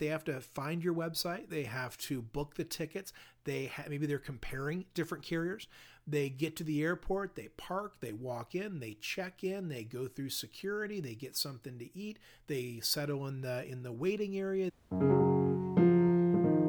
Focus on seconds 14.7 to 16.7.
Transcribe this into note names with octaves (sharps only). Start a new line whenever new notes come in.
F#2
C#3
F#3
F#3
F3
F3
D#3